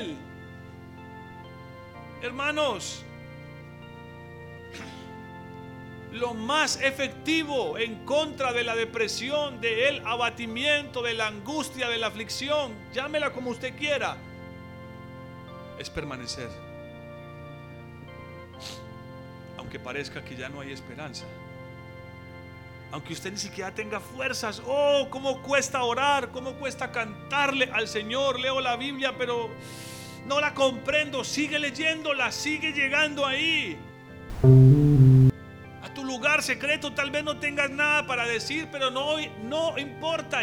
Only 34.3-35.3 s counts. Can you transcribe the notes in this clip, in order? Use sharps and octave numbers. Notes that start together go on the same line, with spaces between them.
C3
D3
C3